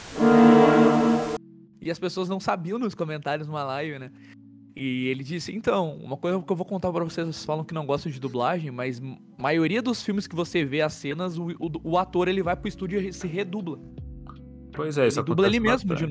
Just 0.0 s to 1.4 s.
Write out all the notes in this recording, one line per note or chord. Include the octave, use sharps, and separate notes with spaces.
D3 D#3 A#3 E4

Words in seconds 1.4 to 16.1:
E as pessoas não sabiam nos comentários numa live, né? E ele disse, então, uma coisa que eu vou contar pra vocês, vocês falam que não gostam de dublagem, mas maioria dos filmes que você vê as cenas, o, o, o ator ele vai pro estúdio e se redubla. Pois é, isso Ele dubla ele mesmo de bastante.